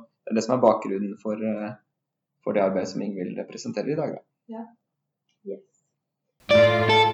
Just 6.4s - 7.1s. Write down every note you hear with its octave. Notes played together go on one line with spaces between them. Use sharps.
A2 A3 F4 D5
A4